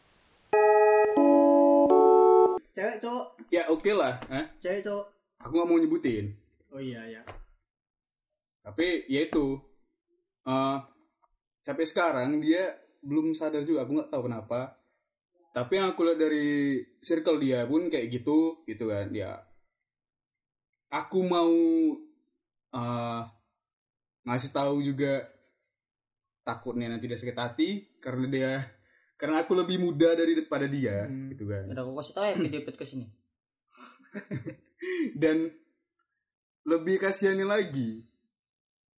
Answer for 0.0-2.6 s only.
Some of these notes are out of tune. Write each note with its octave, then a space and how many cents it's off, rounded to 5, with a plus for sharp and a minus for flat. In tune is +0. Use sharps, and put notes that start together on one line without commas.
G#4 +35 E5 -45 G#5 +0
C#4 +45 E4 +20
F#4 +0 A4 +0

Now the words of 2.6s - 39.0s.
Cewek cowok, ya oke lah, eh? cewek cowok. aku nggak mau nyebutin. Oh iya ya. Tapi ya itu eh sampai sekarang dia belum sadar juga. Aku nggak tahu kenapa. Tapi yang aku lihat dari circle dia pun kayak gitu, gitu kan. Ya, aku mau eh ngasih tahu juga takutnya nanti dia sakit hati karena dia karena aku lebih muda daripada dia, gitu kan. Udah aku kasih tahu ya video podcast ini. dan lebih kasihannya lagi